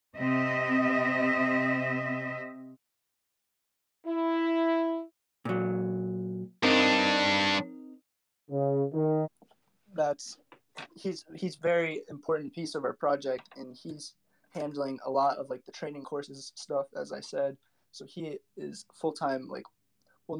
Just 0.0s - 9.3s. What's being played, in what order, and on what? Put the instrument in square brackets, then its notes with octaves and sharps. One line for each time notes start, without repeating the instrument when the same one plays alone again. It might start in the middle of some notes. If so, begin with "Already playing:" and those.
[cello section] C3 C4 D#5 E5
[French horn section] E4
[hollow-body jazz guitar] A#2 F#3
[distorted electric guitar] G2 D4 [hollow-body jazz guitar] C4 D#4 A#4
[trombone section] C#3
D#3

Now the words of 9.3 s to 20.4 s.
that's he's he's very important piece of our project and he's handling a lot of like the training courses stuff, as I said. So he is full time, like, well,